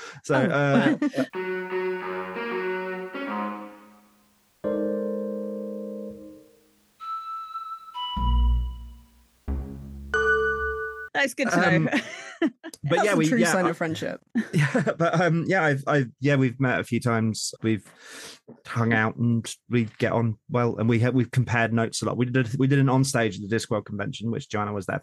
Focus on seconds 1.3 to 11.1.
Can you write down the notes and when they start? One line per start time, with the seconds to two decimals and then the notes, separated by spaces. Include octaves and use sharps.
1.35 F#3
1.72 F#3
2.02 F#2
2.36 A#3
2.51 F#3
3.15 C#4
3.27 G#2
4.64 G#3 D#4 A4 A#4 C5 D5
7.00 E6
7.95 B5
8.16 A#1 A#2
9.48 C#2
10.14 A4 D6 F#6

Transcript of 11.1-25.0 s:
That's good to um, know. but yeah, a we true yeah, sign I- of friendship. yeah, but um, yeah, I've, I've, yeah, we've met a few times. We've hung out and we get on well, and we have we've compared notes a lot. We did we did an on stage at the Discworld convention, which Joanna was there